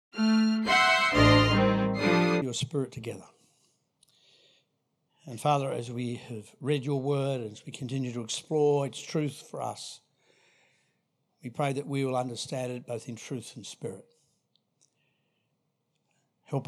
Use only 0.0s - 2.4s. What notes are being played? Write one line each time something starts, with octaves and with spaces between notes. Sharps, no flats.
A3 F6
E5 F#5 C6 G6 C7
A1 D2 D4 D#5 C6 F6
D#3 G3 C4
F3 G3 D4 A4 D#6 C7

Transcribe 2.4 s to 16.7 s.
your spirit together. And Father, as we have read your word, and as we continue to explore its truth for us, we pray that we will understand it both in truth and spirit. Help